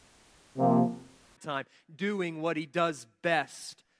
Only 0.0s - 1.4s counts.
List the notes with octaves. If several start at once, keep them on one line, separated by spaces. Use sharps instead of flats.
C3 F3 A#3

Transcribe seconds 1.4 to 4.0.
time, doing what he does best